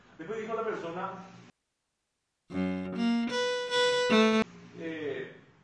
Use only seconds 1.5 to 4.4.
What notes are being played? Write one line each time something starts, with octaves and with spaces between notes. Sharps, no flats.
F#2
A#3
B4
B4
A3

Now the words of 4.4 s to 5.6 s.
eh,